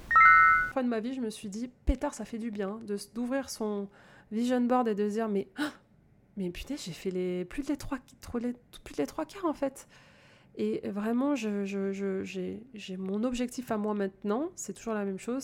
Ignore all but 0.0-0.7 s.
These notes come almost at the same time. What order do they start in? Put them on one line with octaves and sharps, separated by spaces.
A#6 E6 C7 F#6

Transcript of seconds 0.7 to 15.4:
fois de ma vie, je me suis dit pétard, ça fait du bien d'ouvrir son vision board et de dire mais mais putain, j'ai fait les plus les trois, plus de les trois quarts en fait. Et vraiment, j'ai mon objectif à moi maintenant, c'est toujours la même chose,